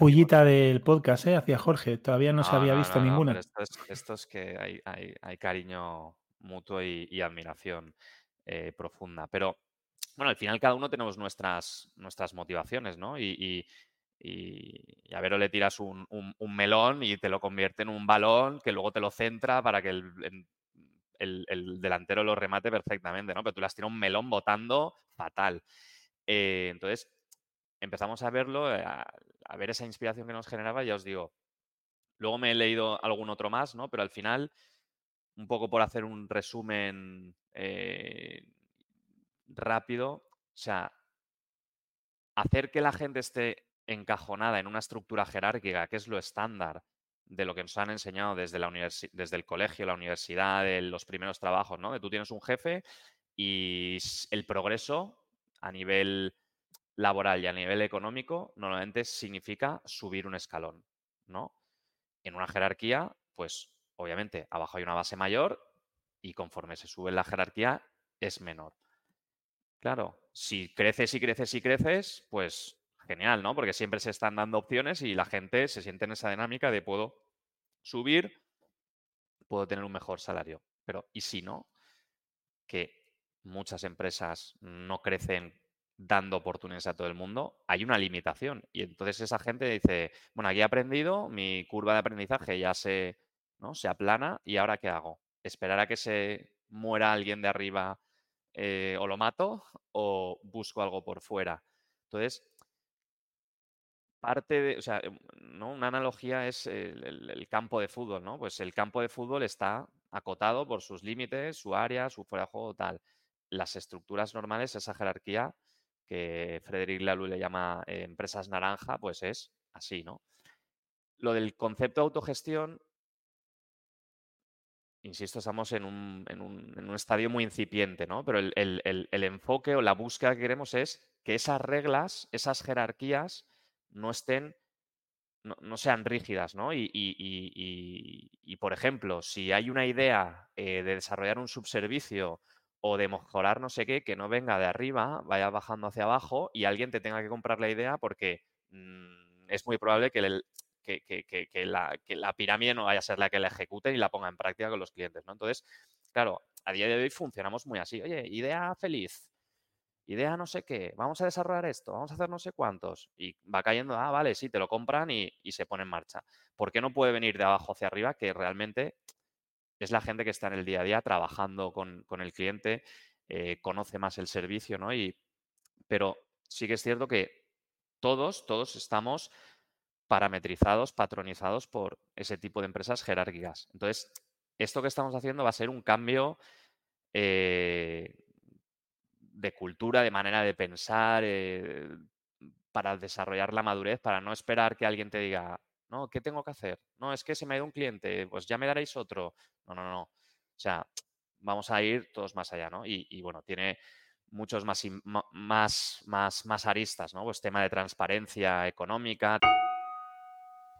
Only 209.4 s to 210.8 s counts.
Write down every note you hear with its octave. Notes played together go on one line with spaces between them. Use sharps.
F#5 D#6 C#7 F7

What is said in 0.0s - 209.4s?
pullita del podcast, ¿eh? Hacia Jorge. Todavía no, se había visto ninguna. esto, es, que hay, cariño mutuo y, admiración eh, profunda. Pero, bueno, al final cada uno tenemos nuestras, nuestras motivaciones, ¿no? Y, a Vero le tiras un, melón y te lo convierte en un balón que luego te lo centra para que el, el, delantero lo remate perfectamente, ¿no? Pero tú las tienes un melón botando fatal. Eh, entonces, empezamos a verlo, eh, a, ver esa inspiración que nos generaba, ya os digo. Luego me he leído algún otro más, ¿no? Pero al final, un poco por hacer un resumen eh, rápido, o sea, hacer que la gente esté encajonada en una estructura jerárquica, que es lo estándar, de lo que nos han enseñado desde, la desde el colegio, la universidad, de los primeros trabajos, ¿no? Que tú tienes un jefe y el progreso a nivel laboral y a nivel económico normalmente significa subir un escalón, ¿no? En una jerarquía, pues obviamente abajo hay una base mayor y conforme se sube la jerarquía es menor. Claro, si creces y creces y creces, pues genial, ¿no? Porque siempre se están dando opciones y la gente se siente en esa dinámica de puedo subir, puedo tener un mejor salario. Pero, ¿y si no? Que muchas empresas no crecen dando oportunidades a todo el mundo, hay una limitación. Y entonces esa gente dice, bueno, aquí he aprendido, mi curva de aprendizaje ya se, ¿no? se aplana y ahora ¿qué hago? ¿Esperar a que se muera alguien de arriba eh, o lo mato o busco algo por fuera? Entonces, parte de, o sea, em, ¿no? una analogía es el, campo de fútbol, ¿no? Pues el campo de fútbol está acotado por sus límites, su área, su fuera de juego, tal. Las estructuras normales, esa jerarquía que Frederick Laloux le llama eh, empresas naranja, pues es así, ¿no? Lo del concepto de autogestión, insisto, estamos en un, en un, estadio muy incipiente, ¿no? Pero el, el enfoque o la búsqueda que queremos es que esas reglas, esas jerarquías, no estén, no, sean rígidas, ¿no? Y, por ejemplo, si hay una idea eh, de desarrollar un subservicio o de mejorar no sé qué, que no venga de arriba, vaya bajando hacia abajo y alguien te tenga que comprar la idea porque mm, es muy probable que, la, que, la, pirámide no vaya a ser la que la ejecute y la ponga en práctica con los clientes, ¿no? Entonces, claro, a día de hoy funcionamos muy así. Oye, idea feliz, idea no sé qué, vamos a desarrollar esto, vamos a hacer no sé cuántos. Y va cayendo, ah, vale, sí, te lo compran y, se pone en marcha. ¿Por qué no puede venir de abajo hacia arriba? Que realmente es la gente que está en el día a día trabajando con, el cliente, eh, conoce más el servicio, ¿no? Y, pero sí que es cierto que todos, todos estamos parametrizados, patronizados por ese tipo de empresas jerárquicas. Entonces, esto que estamos haciendo va a ser un cambio eh, de cultura, de manera de pensar, eh, para desarrollar la madurez, para no esperar que alguien te diga, no, ¿qué tengo que hacer? No, es que se me ha ido un cliente, pues ya me daréis otro. No, no, no. O sea, vamos a ir todos más allá, ¿no? Y, bueno, tiene muchos más, más, más, más aristas, ¿no? Pues tema de transparencia económica,